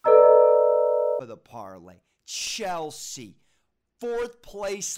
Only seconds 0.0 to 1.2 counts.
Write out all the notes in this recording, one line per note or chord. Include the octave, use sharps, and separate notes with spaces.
A4 B4 D5 D#5 A#5 E6